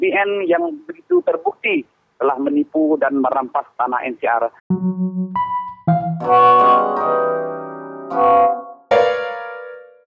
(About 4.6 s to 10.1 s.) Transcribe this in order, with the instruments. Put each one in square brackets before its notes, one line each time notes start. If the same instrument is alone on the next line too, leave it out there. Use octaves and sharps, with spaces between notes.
[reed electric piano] F#3
B5
E3 F5
[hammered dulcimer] B2 D3 F#3
G3 G#3 C#4 F#5
E3 G3 D#4
F3 B3 C#4 E4
[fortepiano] A#4 B4 C#5 D5 F5